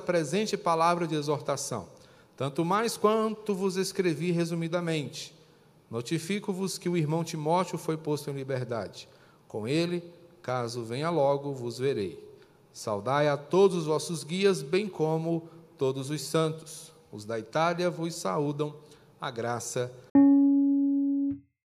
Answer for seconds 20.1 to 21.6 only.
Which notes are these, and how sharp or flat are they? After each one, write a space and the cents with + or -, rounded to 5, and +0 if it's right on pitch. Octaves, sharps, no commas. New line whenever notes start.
C#4 +10